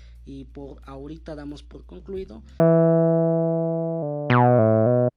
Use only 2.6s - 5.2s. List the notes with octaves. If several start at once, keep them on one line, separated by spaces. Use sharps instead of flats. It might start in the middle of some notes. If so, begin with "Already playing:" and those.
Already playing: E3
D3
B2
A2
B2